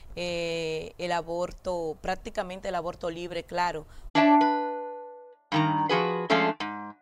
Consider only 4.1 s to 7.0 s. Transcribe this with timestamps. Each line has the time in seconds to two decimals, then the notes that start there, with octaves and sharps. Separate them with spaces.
4.15 D4 C#5 D5 E5 F#5 A5
4.41 B4
5.52 G2 D#3 A#5
5.89 F3 F#4 G#4 B4
6.30 F3 G#3 A3 C#4 D4 A4
6.60 G#2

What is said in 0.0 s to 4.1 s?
eh, el aborto, prácticamente el aborto libre, claro,